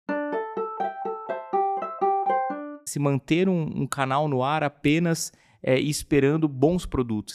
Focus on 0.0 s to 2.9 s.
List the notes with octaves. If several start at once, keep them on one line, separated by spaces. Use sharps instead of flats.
D4
A4 E5
A4
E5 G5
A4
C5 E5 A5
G4
C5 E5
G4
C5 G5
D4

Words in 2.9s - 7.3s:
se manter um, um canal no ar apenas é, esperando bons produtos.